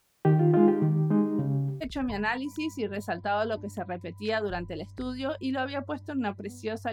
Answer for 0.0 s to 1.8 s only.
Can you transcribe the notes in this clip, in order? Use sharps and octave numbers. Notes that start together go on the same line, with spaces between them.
D#3 G4
F4
G#3 D#4 F4
G4
D#3
G#3 D#4
C#3